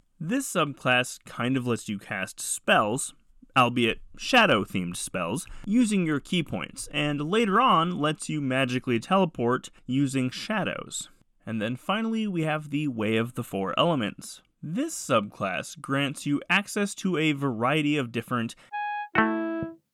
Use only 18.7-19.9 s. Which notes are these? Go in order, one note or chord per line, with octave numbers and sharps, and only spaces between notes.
G#5
A3 E4 F#4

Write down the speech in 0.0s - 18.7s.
This subclass kind of lets you cast spells, albeit shadow themed spells, using your ki points, and later on lets you magically teleport using shadows. And then finally, we have the Way of the Four Elements. This subclass grants you access to a variety of different